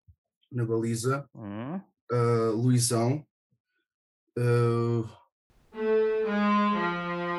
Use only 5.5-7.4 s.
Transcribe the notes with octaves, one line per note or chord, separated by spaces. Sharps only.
A3
G#3
F3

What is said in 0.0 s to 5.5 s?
na baliza. Hum, uh, Luizão. Uh,